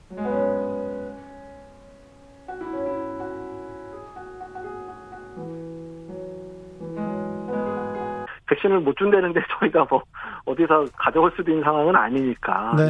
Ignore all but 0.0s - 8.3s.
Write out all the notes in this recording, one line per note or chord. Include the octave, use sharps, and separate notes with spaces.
F#3
G#3
B3
C#4
F#4
E4
C#4
E4
F#4
G#4
F#4
F#4
F#4
G#4
F#4
F#4
E3
F#3
E3
G#3
F#3
B3
G#3
G#4
F#4
G#4
F#4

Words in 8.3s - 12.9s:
백신을 못 준다는데 저희가 뭐 어디서 가져올 수도 있는 상황은 아니니까 네.